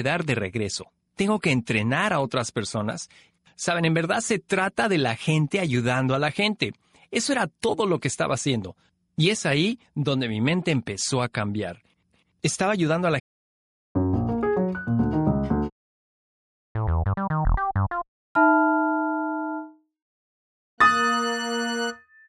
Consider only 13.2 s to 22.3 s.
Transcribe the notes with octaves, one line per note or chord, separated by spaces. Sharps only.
F#2
A#1
A#3
G#4
F#3
F#6
A#2
D2
D#3
C#2
D2
A2
E2
G2
G3
D#3
E1
G4
G2
F4
D#4 E5 A5 B5 F6
A#3 D#6 F#6 A6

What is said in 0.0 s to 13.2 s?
dar de regreso. Tengo que entrenar a otras personas. Saben, en verdad se trata de la gente ayudando a la gente. Eso era todo lo que estaba haciendo. Y es ahí donde mi mente empezó a cambiar estaba ayudando a la